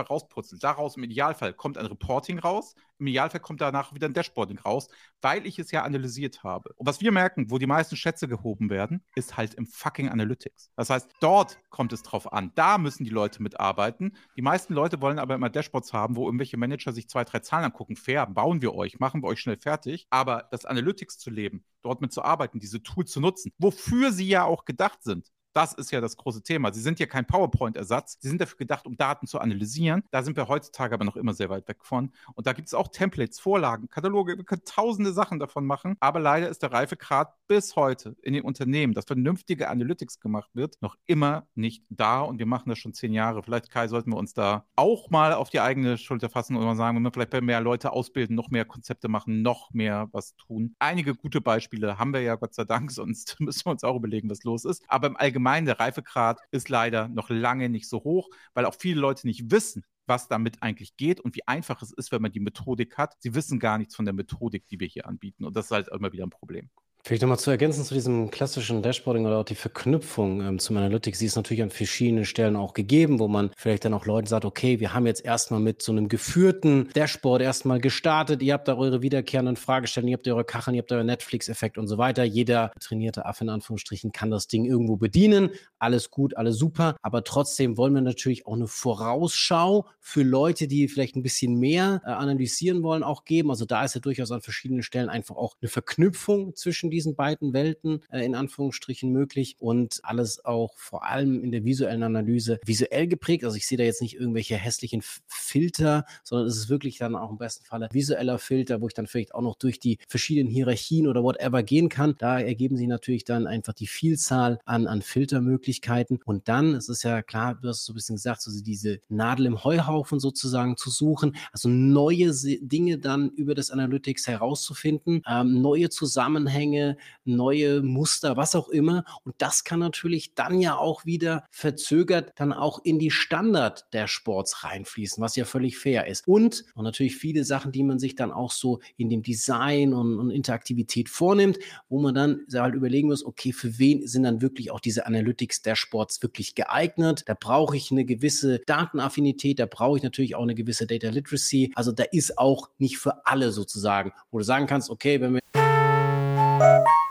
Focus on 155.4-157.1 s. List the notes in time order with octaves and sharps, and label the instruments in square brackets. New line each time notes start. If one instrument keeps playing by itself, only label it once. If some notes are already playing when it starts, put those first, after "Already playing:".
[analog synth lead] C#3 [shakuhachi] A4
[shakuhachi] A5
[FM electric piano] D#5 E5 [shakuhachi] F#5
[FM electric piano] A#5 [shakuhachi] C#6